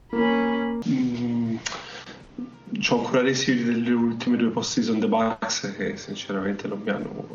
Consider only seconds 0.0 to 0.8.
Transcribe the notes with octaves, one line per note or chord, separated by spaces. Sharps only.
A#3 C#4 B5